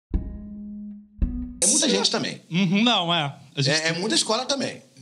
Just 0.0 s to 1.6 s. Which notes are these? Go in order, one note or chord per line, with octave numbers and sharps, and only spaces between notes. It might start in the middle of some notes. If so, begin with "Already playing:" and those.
G#3
B3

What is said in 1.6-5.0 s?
É muita gente também. Uhum, não, é. É, é muita escola também.